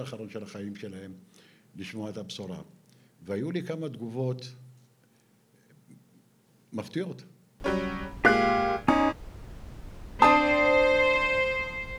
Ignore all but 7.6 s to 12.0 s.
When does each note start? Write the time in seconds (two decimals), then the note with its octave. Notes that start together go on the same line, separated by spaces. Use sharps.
7.64 F#3 G3 C#4
8.25 A#2 G#3 G4 F5 F#6
8.88 E2 C#4 D#4
10.22 C4 D4 C5 A5 D#6